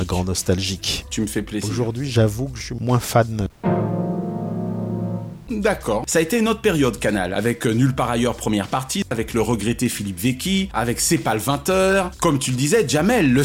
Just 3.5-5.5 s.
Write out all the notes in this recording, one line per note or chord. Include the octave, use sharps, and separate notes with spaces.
A2 D#3 F3 F#3 G#3 A#3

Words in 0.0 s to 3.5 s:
un grand nostalgique. Tu me fais plaisir. Aujourd'hui, j'avoue que je suis moins fan.